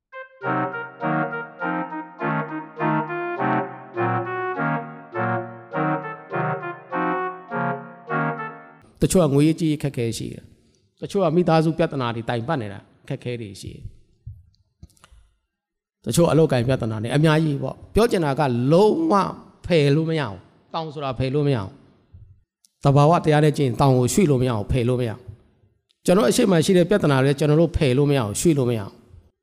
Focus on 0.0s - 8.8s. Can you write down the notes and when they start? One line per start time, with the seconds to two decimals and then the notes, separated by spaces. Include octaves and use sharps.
0.13 C5
0.42 C3 F#3 C4 D#4 A#4
0.73 A#4
1.01 D#3 F#3 A#3 D#4 A#4
1.32 A#4
1.60 F3 C4 D#4 A#4
1.91 D#4
2.19 D#3 A3 C#4 F4
2.49 D#4
2.78 D#3 A3 D#4 F4
3.08 F4
3.38 C3 F#3 A3 C4 D#4
3.96 A#2 F#3 C4 F4
4.25 F#4
4.55 D#3 A#3 C#4
5.14 A#2 F#3 A#3 A4
5.73 D#3 F#3 C4 D#4 A#4
6.03 A4
6.32 C3 D#3 F#3 F4
6.62 F4
6.91 F3 C4 D#4 F#4
7.50 C#3 F3 A#3
8.09 D#3 A#3 C#4 F#4
8.38 A4